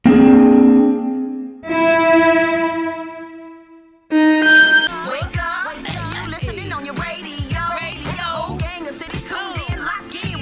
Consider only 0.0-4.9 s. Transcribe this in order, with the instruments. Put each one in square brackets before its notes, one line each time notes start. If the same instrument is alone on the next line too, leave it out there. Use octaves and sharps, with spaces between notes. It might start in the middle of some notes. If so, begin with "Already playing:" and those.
[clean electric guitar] A#3 C4 D4 G#4
[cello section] E4
[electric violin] D#4
G6